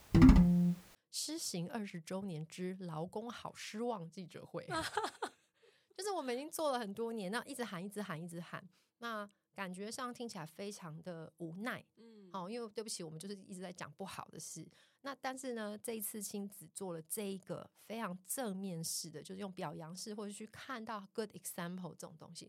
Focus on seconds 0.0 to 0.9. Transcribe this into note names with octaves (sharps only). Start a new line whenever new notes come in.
E3
C4
G#3
F3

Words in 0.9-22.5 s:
施行二十周年之劳工好失望》记者会。就是我们已经做了很多年，那一直喊，一直喊，一直喊，那。感觉上听起来非常的无奈，嗯，好，因为对不起，我们就是一直在讲不好的事。那但是呢，这一次亲子做了这一个非常正面式的，就是用表扬式或者去看到 good example 这种东西。